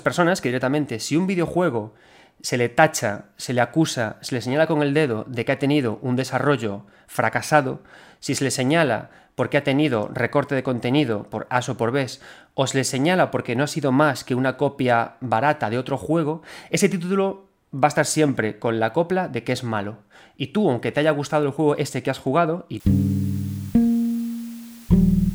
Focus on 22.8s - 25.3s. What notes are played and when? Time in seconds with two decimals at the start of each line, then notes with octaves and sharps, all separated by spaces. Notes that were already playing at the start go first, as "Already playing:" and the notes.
22.86 G2 C#3
23.75 A#3
24.90 D#1 F3 G3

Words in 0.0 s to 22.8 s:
personas que directamente, si un videojuego se le tacha, se le acusa, se le señala con el dedo de que ha tenido un desarrollo fracasado, si se le señala porque ha tenido recorte de contenido por A o por B, o se le señala porque no ha sido más que una copia barata de otro juego, ese título va a estar siempre con la copla de que es malo. Y tú, aunque te haya gustado el juego este que has jugado, y